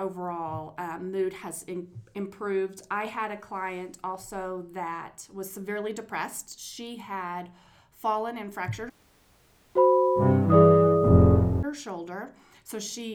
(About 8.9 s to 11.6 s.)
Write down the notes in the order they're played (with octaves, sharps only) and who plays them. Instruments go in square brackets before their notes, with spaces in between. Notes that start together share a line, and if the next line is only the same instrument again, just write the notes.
[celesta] F#4 C5 B5
[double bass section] G2 C3
[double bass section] E3 [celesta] G#4 D5 D#6
[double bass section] F1 A2